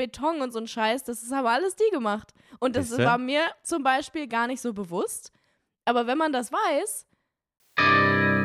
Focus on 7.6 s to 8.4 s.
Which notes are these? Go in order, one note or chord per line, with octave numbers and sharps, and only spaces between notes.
C2 G2 E4 D5 D#5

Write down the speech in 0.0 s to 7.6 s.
Beton und so ein Scheiß, das haben alles die gemacht. Und das Siehste? war mir zum Beispiel gar nicht so bewusst. Aber wenn man das weiß,